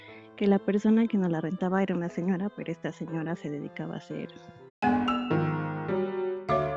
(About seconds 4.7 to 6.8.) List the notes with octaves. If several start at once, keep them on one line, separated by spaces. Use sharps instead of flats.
G1 G#3 B3 F#5 G#5
E6 F7
G#2 D#3 F3
F#3 G3
D2 C#5 E5 F5 D6